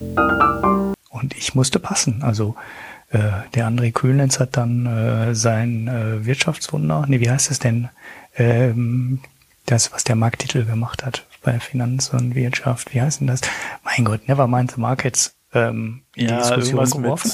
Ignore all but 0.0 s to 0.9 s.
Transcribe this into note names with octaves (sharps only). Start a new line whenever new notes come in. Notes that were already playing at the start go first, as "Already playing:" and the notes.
Already playing: F1
C2 D#6 F6
F6
D6 E6
G3 C6 D6